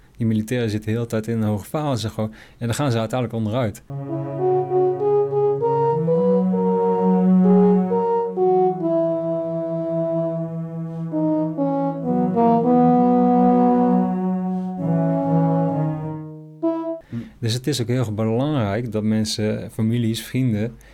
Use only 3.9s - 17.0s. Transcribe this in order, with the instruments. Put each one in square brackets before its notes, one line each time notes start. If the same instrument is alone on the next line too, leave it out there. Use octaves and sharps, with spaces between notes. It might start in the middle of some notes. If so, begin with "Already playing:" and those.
Already playing: [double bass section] C#3
[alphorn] E4
F#4
F#4
G#4
G#4
[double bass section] C#3 [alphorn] A#4
[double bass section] E3
[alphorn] B4
[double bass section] F#3
[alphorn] A#4
G#4
A#4
[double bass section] E3 [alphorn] F#4
[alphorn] E4
D#4
C#4
[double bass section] F#3 [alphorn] B3
[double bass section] E3 [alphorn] A#3
[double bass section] E3 [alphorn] B3
[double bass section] F#3
[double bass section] E3 [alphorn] C#4
[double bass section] E3
D#3
[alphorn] E4